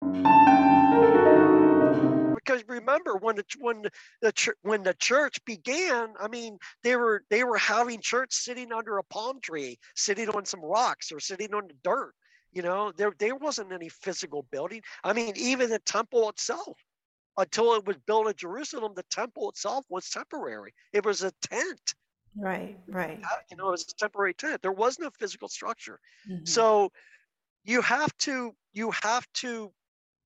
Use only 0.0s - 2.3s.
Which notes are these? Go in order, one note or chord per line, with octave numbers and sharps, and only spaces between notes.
F#2
G1 A5
F#2 G5
G1
G1 A#4
A4
G2 F#4
D#4
G1 F#4
G1
C3 D#4
C3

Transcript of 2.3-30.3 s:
because remember when the when the, the when the church began i mean they were they were having church sitting under a palm tree sitting on some rocks or sitting on the dirt you know? There there wasn't any physical building. I mean even the temple itself until it was built in jerusalem the temple itself was temporary it was a tent Right, right. You know it was a temporary tent there was no physical structure Mhm. so you have to you have to